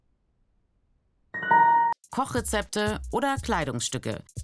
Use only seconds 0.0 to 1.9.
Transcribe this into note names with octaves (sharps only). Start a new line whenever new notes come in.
A#6
F#6
A#5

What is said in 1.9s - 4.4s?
Kochrezepte oder Kleidungsstücke,